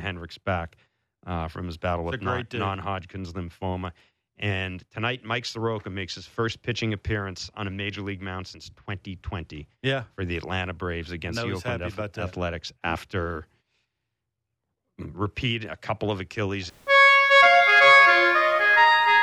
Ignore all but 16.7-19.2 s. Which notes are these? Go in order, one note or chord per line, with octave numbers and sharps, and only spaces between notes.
C#5
C#5
F5
G#4
C#5
F4
D#5
G#4
A#5
G#4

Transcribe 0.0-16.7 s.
Liam Hendriks back uh, from his battle It's with non- dude. non-Hodgkin's lymphoma. And tonight, Mike Soroka makes his first pitching appearance on a major league mound since 2020 Yeah. for the Atlanta Braves against the Oakland Ath- Athletics after repeat a couple of Achilles.